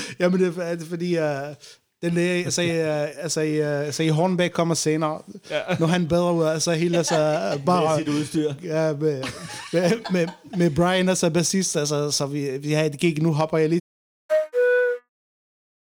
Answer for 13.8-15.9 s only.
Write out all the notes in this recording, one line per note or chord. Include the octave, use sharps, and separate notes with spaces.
D#5
B4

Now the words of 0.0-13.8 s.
Jamen, det er, det er fordi, uh, Den der, altså, i, øh, altså, i, øh, altså i Hornbæk kommer senere, ja. når han bedre ud, altså hele, altså, bare... Med sit udstyr. Ja, med, med, med, med Brian, altså bassist, altså, så vi, vi har et gig, nu hopper jeg lige